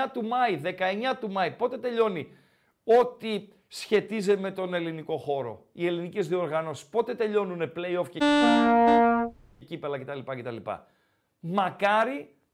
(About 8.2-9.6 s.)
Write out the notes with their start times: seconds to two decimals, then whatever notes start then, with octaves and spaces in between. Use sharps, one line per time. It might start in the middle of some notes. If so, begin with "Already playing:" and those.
Already playing: D4
8.42 A#3
8.87 D4